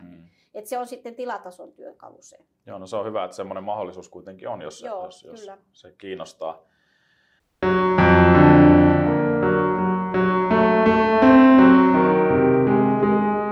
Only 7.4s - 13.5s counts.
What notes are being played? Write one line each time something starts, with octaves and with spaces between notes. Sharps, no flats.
F#3
F2
D3
D3
A#3
F#3
F#3
F#3
A3
A3
C4
F#3
D#3
C3
G#3
G#3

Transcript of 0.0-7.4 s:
Mm. Et se on sitten tilatason työkalu se. Joo, no se on hyvä, että semmoinen mahdollisuus kuitenkin on, jos, Joo, jos, jos se kiinnostaa.